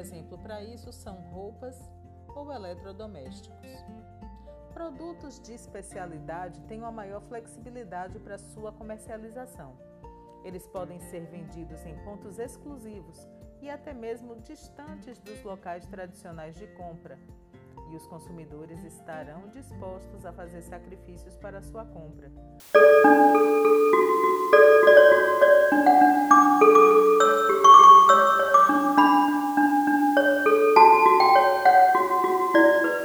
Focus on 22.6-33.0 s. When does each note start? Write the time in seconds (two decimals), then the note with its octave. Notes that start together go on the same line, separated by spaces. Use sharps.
22.75 A4 D5
23.04 D4
23.35 A4
23.65 A4
23.93 F#4
24.24 F#4
24.53 A4 D5
24.83 F#4 D5
24.97 C#5
25.12 F#4
25.41 C#5 D5
25.72 D4
25.86 F#5
26.01 D4
26.31 D4 D6
26.61 A4
26.75 D6
26.91 A4
27.20 C#5 E6
27.49 G4
27.64 C#6
27.74 D6
27.79 G4 C#6
28.09 C#5 E6
28.39 C#5
28.54 D6
28.69 D4
28.98 D4 B5
29.28 D4
29.57 D4
29.87 D4
30.17 C#5
30.46 A4
30.76 F#4 A5
31.06 F#4
31.20 G5
31.35 C#5
31.65 C#5 F#5
31.95 F#4
32.24 F#4
32.54 E4 D5
32.84 B4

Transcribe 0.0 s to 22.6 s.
exemplo para isso são roupas ou eletrodomésticos. Produtos de especialidade têm uma maior flexibilidade para sua comercialização. Eles podem ser vendidos em pontos exclusivos e até mesmo distantes dos locais tradicionais de compra, e os consumidores estarão dispostos a fazer sacrifícios para sua compra.